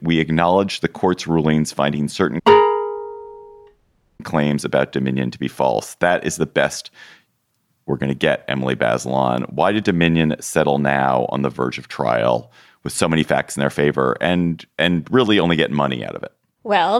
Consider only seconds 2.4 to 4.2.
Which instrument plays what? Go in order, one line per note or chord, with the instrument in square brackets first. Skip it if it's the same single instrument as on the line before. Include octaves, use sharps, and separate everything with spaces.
[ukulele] G#4 A#4 A#5 B5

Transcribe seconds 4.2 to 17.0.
claims about Dominion to be false. That is the best we're going to get, Emily Bazelon. Why did Dominion settle now on the verge of trial with so many facts in their favor and and really only get money out of it? Well,